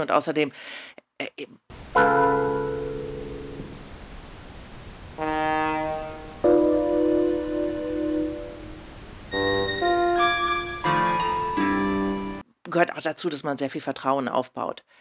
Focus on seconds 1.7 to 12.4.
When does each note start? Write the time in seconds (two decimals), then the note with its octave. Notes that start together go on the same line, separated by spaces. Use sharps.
1.95 C#2 A4 B4 F5
5.19 D#3
6.44 D#4 F4 B4 D5
9.33 G2 A#6
9.81 F4
10.17 D6 G#6
10.84 D#3 F3 A3 D5 G#5 B5
11.20 A4 A#5
11.57 G2 C4 E4 D5